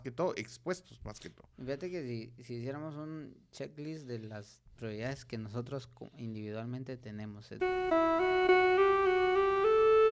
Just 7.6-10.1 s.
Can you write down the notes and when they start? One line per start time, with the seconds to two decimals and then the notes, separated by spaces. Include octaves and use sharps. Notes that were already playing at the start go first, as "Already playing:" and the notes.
7.61 F#4
7.91 E4
8.19 F#4
8.48 F#4
8.78 G4
9.06 F#4
9.36 G4
9.64 A4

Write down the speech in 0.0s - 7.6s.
que todo expuestos, más que todo. Fíjate que si, si hiciéramos un checklist de las prioridades que nosotros individualmente tenemos, es